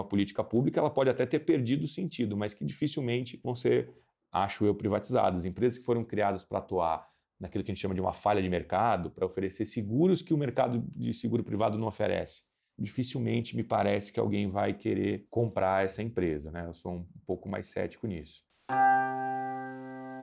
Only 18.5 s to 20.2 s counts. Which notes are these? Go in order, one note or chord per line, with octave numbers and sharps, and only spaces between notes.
C3 G4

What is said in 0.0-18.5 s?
política pública, ela pode até ter perdido o sentido, mas que dificilmente vão ser, acho eu, privatizadas. Empresas que foram criadas para atuar naquilo que a gente chama de uma falha de mercado, para oferecer seguros que o mercado de seguro privado não oferece dificilmente me parece que alguém vai querer comprar essa empresa, né? Eu sou um pouco mais cético nisso.